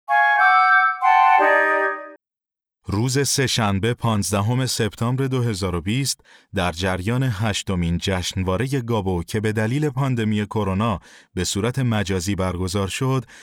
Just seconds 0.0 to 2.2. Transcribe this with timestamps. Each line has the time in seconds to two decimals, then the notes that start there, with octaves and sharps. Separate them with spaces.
0.08 F5 G#5 C#6
0.38 F#5 D6 E6 G6
1.02 F#5 G5 A5 C6
1.39 D#4 G4 D5 G#6